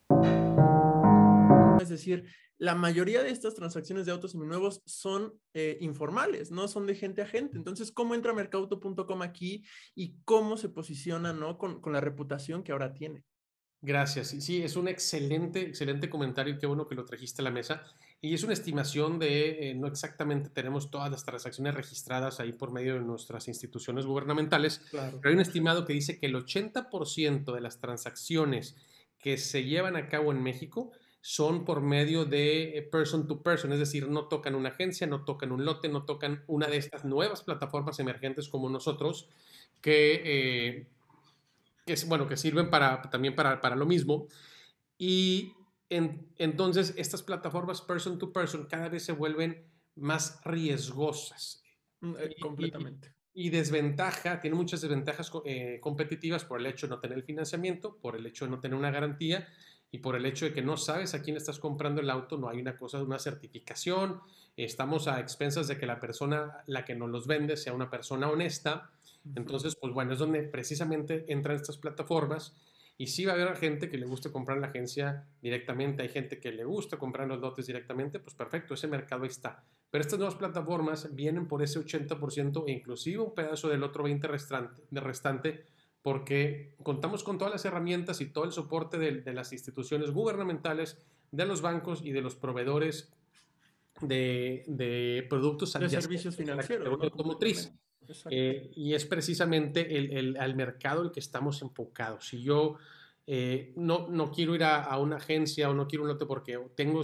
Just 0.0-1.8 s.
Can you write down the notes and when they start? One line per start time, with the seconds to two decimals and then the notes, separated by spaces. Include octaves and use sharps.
0.10 A1
0.58 D#3
1.03 G#2
1.50 A1